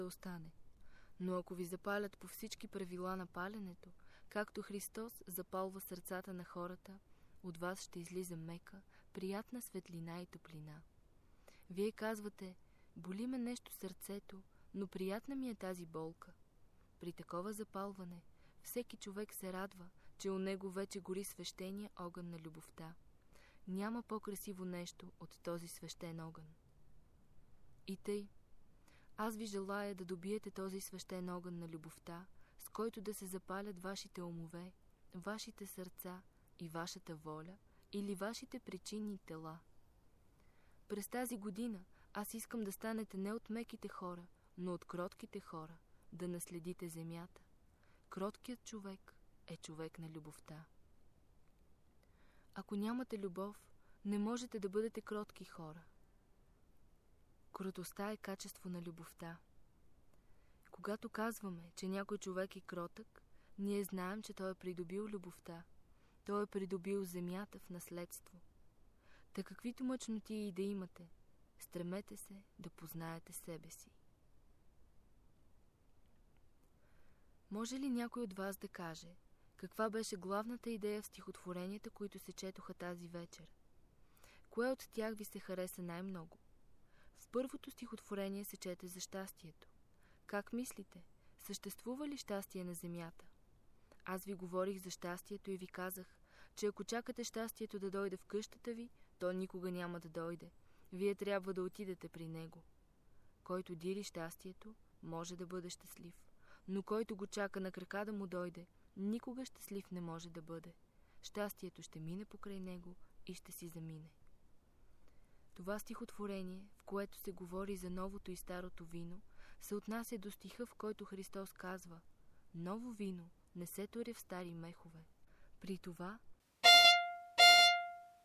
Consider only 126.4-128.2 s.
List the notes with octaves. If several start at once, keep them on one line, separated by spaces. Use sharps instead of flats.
F5
F5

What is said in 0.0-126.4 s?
да остане. Но ако ви запалят по всички правила на паленето, както Христос запалва сърцата на хората, от вас ще излиза мека, приятна светлина и топлина. Вие казвате, боли ме нещо сърцето, но приятна ми е тази болка. При такова запалване, всеки човек се радва, че у него вече гори свещения огън на любовта. Няма по-красиво нещо от този свещен огън. И тъй, аз ви желая да добиете този свещен огън на любовта, с който да се запалят вашите умове, вашите сърца и вашата воля или вашите причинни тела. През тази година аз искам да станете не от меките хора, но от кротките хора, да наследите земята. Кроткият човек е човек на любовта. Ако нямате любов, не можете да бъдете кротки хора. Кротостта е качество на любовта. Когато казваме, че някой човек е кротък, ние знаем, че той е придобил любовта. Той е придобил земята в наследство. Та каквито мъчноти и да имате, стремете се да познаете себе си. Може ли някой от вас да каже, каква беше главната идея в стихотворенията, които се четоха тази вечер? Кое от тях ви се хареса най-много? В първото стихотворение се чете за щастието. Как мислите? Съществува ли щастие на земята? Аз ви говорих за щастието и ви казах, че ако чакате щастието да дойде в къщата ви, то никога няма да дойде. Вие трябва да отидете при него. Който дири щастието, може да бъде щастлив. Но който го чака на крака да му дойде, никога щастлив не може да бъде. Щастието ще мине покрай него и ще си замине. Това стихотворение, в което се говори за новото и старото вино, се отнася до стиха, в който Христос казва «Ново вино не се торе в стари мехове». При това,